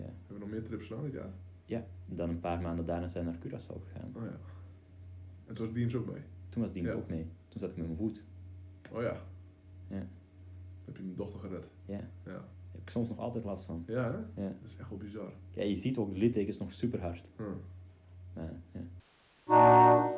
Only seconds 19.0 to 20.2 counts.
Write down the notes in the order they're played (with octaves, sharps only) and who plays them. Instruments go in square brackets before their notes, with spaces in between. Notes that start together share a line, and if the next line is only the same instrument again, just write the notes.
[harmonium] A#2 D4 D#4 F#4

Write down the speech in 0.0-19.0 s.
Hebben we nog meer trips gedaan dit jaar? ja. En dan een paar maanden daarna zijn we naar Curaçao gegaan. Oh ja. En toen was Deems ook mee. Toen was die Ja. ook mee. Toen zat ik met mijn voet. Oh ja. Ja. Heb je mijn dochter gered? Ja. Ja. Daar heb ik soms nog altijd last van. Ja, hè? Ja. Dat is echt wel bizar. Ja, je ziet ook de littekens nog super hard. Maar, ja.